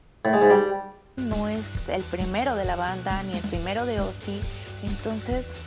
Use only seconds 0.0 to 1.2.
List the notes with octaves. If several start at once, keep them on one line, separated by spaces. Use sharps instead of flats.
A2
G#3
G#2
G3